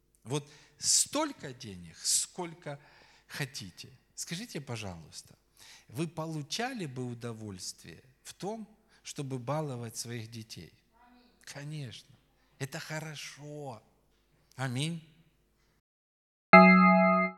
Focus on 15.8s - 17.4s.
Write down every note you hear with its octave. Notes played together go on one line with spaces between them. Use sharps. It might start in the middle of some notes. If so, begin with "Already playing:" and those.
F#3 E5 G#5 D#6 E6 C7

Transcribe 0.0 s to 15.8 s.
вот столько денег, сколько хотите, Скажите, пожалуйста, вы получали бы удовольствие в том, чтобы баловать своих детей? Конечно. Это хорошо. Аминь.